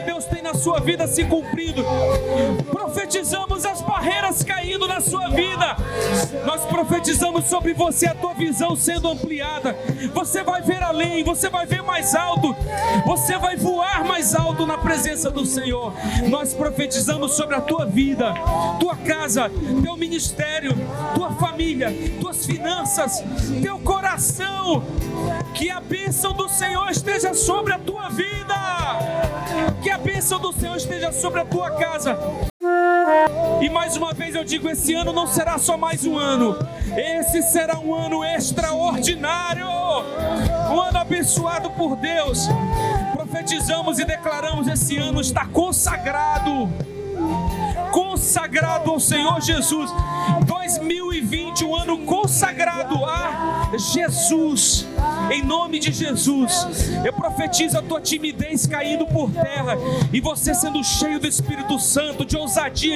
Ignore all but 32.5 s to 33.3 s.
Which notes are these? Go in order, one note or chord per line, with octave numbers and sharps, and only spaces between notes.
F4
D#4